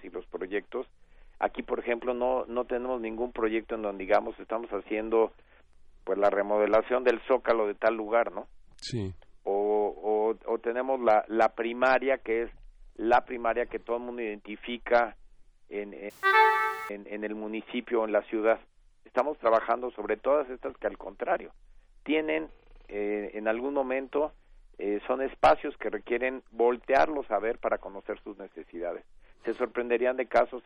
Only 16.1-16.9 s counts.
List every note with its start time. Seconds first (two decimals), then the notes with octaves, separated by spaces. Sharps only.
16.24 G4
16.33 A4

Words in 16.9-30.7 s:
en, el municipio o en la ciudad. Estamos trabajando sobre todas estas que al contrario tienen eh, en algún momento eh, son espacios que requieren voltearlos a ver para conocer sus necesidades. Se sorprenderían de casos